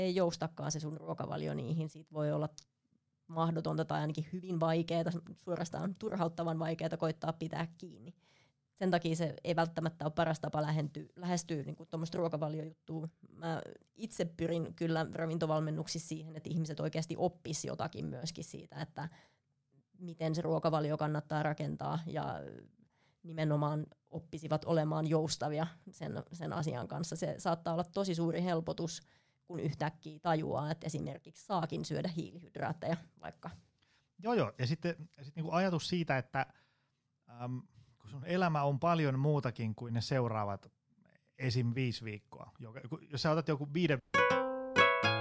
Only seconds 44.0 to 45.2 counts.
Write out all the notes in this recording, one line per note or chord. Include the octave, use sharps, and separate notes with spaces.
B4 C#5
C4
B4 C#5 E5
A2 F5 G#5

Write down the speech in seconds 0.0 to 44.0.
ei joustakaan se sun ruokavalio niihin. Siitä voi olla mahdotonta tai ainakin hyvin vaikeaa, suorastaan turhauttavan vaikeaa koittaa pitää kiinni. Sen takia se ei välttämättä ole paras tapa lähentyä, lähestyä niin tuommoista ruokavaliojuttua. Mä itse pyrin kyllä ravintovalmennuksissa siihen, että ihmiset oikeasti oppis jotakin myöskin siitä, että miten se ruokavalio kannattaa rakentaa ja nimenomaan oppisivat olemaan joustavia sen, sen asian kanssa. Se saattaa olla tosi suuri helpotus kun yhtäkkiä tajuaa, että esimerkiksi saakin syödä hiilihydraatteja vaikka. Joo, joo. Ja sitten sit niinku ajatus siitä, että äm, kun sun elämä on paljon muutakin kuin ne seuraavat esim. viisi viikkoa. Jos sä otat joku viiden